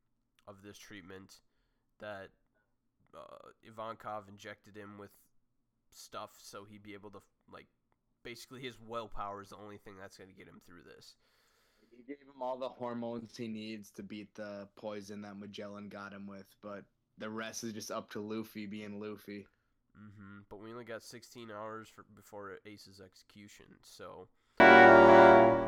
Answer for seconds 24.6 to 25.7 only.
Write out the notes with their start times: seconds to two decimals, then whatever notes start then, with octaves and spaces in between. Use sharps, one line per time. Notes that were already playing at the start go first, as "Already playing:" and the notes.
Already playing: A#2 G3 A#3 C#4 E4 F#4
25.07 E4 F#4